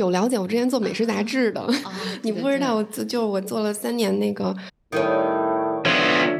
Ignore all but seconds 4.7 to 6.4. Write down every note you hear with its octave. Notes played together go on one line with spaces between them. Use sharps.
A2 D#3 G3 C#4
D3 F3 B3 C#5 E5